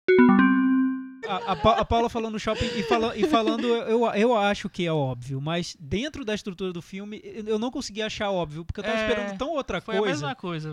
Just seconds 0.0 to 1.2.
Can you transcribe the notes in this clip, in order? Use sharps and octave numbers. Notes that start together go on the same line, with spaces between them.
F#4
B3
G3
C4